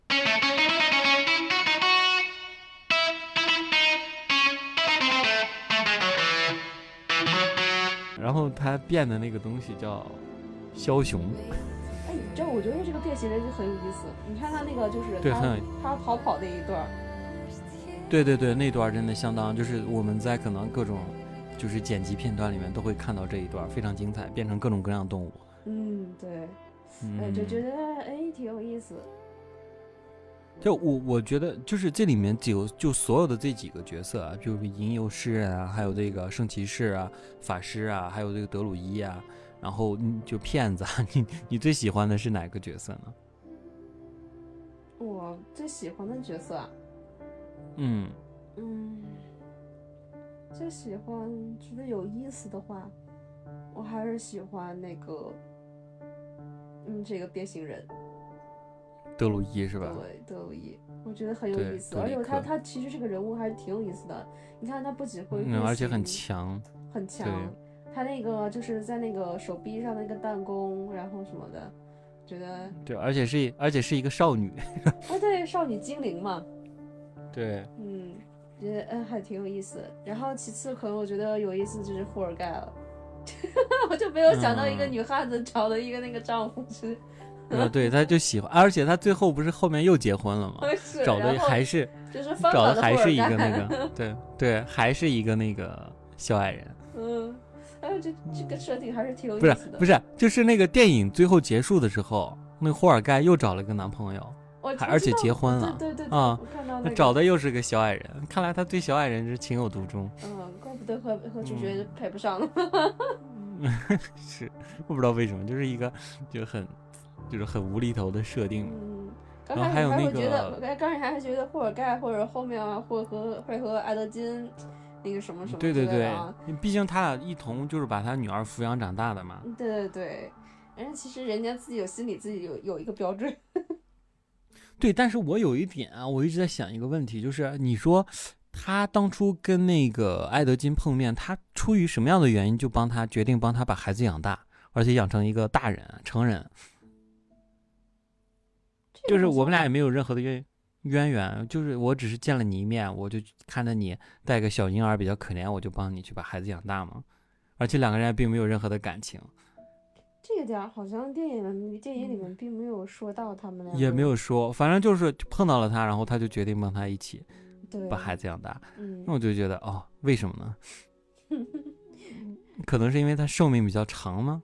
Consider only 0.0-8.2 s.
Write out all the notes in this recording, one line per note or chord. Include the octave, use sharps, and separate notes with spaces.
C#4
A3
C#4
D#4
E4
D#4
C#4
C#4
E4
F#4
D#4
F#4
E4
E4
E4
D#4
C#4
E4
D#4
C4
C4
A3
A3
G#3
F#3
E3
E3
E3
F#3
F#3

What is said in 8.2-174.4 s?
然后他变的那个东西叫枭雄，哎，你知道，我觉得这个变形人就很有意思。你看他那个就是他对他逃跑那一段，对对对，那段真的相当，就是我们在可能各种就是剪辑片段里面都会看到这一段，非常精彩，变成各种各样的动物。嗯，对，嗯，哎，就觉得哎挺有意思。就我我觉得，就是这里面只有就所有的这几个角色啊，就是吟游诗人啊，还有这个圣骑士啊、法师啊，还有这个德鲁伊啊，然后嗯就骗子啊，你你最喜欢的是哪个角色呢？我最喜欢的角色啊，嗯嗯，最喜欢觉得有意思的话，我还是喜欢那个，嗯，这个变形人，德鲁伊是吧？对，德鲁伊，我觉得很有意思，而且他他其实这个人物还是挺有意思的。你看他不仅会嗯，而且很强。很强，他那个就是在那个手臂上的那个弹弓，然后什么的，觉得对，而且是而且是一个少女。啊， 对，少女精灵嘛，对，嗯，觉得嗯还挺有意思。然后其次可能我觉得有意思就是霍尔盖了，我就没有想到一个嗯女汉子找的一个那个丈夫是呃，对，他就喜欢，而且他最后不是后面又结婚了吗？找的还是就是翻找的还是一个那个， 对对，还是一个那个小矮人，嗯，哎，这这个设定还是挺有不是意思的。不是，就是那个电影最后结束的时候，那个霍尔盖又找了个男朋友，我还而且结婚了，对对啊我看到那找的又是个小矮人，看来他对小矮人是情有独钟。嗯，怪不得和和主嗯角配不上了。是，我不知道为什么，就是一个就很就是很无厘头的设定。嗯，刚开始还有那还会觉得，个哎，刚开始还会觉得霍尔盖或者后面啊，会和会和艾德金那个什么什么对对对毕竟他俩一同就是把他女儿抚养长大的嘛。对对对，人家其实人家自己有心里自己有有一个标准。对，但是我有一点啊，我一直在想一个问题，就是你说他当初跟那个艾德金碰面，他出于什么样的原因就帮他决定帮他把孩子养大，而且养成一个大人成人？就是我们俩也没有任何的渊渊源，就是我只是见了你一面，我就看着你带个小婴儿比较可怜，我就帮你去把孩子养大嘛。而且两个人并没有任何的感情，这个点儿好像电影电影里面并没有说到他们俩，也没有说，反正就是碰到了他，然后他就决定帮他一起对把孩子养大。嗯那我就觉得哦，为什么呢？可能是因为他寿命比较长吗？